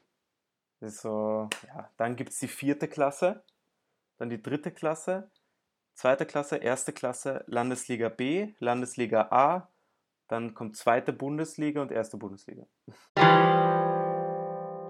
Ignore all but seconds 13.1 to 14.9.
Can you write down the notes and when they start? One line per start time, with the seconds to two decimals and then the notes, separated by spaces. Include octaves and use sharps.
13.17 E3 F3 G3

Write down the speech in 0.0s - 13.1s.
So, ja, dann gibt es die vierte Klasse, dann die dritte Klasse, zweite Klasse, erste Klasse, Landesliga B, Landesliga A, dann kommt zweite Bundesliga und erste Bundesliga.